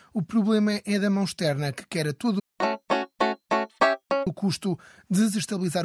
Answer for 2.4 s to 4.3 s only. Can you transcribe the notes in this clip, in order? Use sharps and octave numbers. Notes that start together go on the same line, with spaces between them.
A3 C#4 F#4
A3 C#4 F#4
A3 C#4 F#4
A3 C#4 F#4
C#4 G4 C#5 E5
C#4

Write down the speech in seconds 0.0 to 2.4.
O problema é da mão externa, que quer a todo